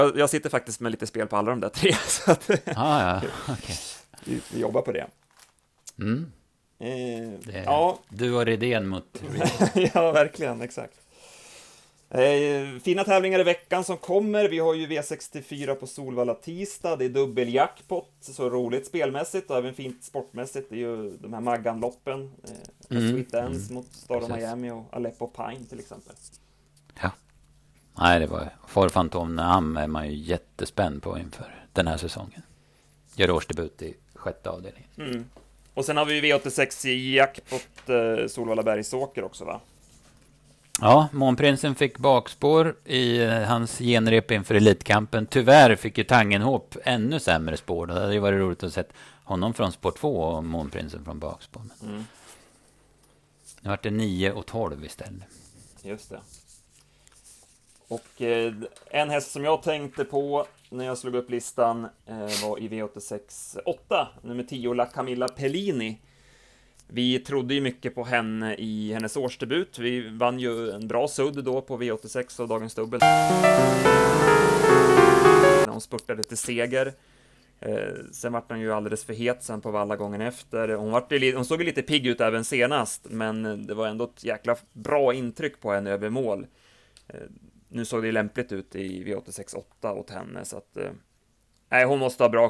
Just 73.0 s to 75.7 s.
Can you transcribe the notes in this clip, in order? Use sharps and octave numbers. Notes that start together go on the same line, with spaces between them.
D#3 F5 G5
F#3
D5 E5
C3
C#2 A4 B4
D#3
A4
G#4 A#4
F#3
A4
C3 F#4 G#4
F#4
C#2 F4 G4
D#3 F#4 G#4
C#5